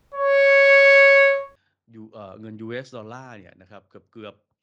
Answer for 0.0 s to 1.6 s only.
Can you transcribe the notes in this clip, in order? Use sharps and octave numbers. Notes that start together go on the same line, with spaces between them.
C#5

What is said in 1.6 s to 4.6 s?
ยูเอ่อเงิน US ดอลลาร์เนี่ยนะครับเกือบเกือบ